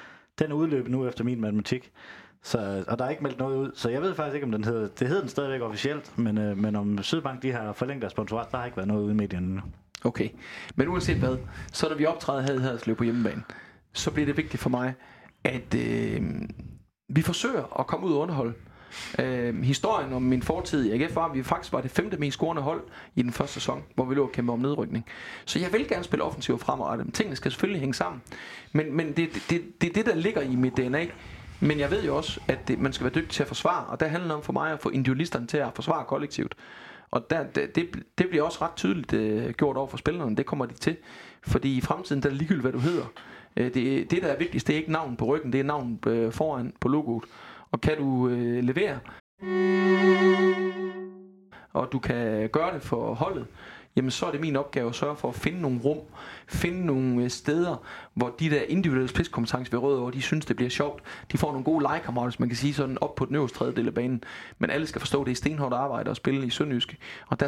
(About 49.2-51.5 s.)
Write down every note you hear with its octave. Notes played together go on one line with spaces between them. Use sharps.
G3 F#4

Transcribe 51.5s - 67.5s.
og du kan gøre det for holdet, jamen så er det min opgave at sørge for at finde nogle rum, finde nogle øh, steder, hvor de der individuelle spidskompetencer ved Rødovre, de synes, det bliver sjovt. De får nogle gode legekammerater, hvis man kan sige sådan, op på den øverste tredjedel af banen. Men alle skal forstå, at det er stenhårdt arbejde at spille i Sønderjyske, Og der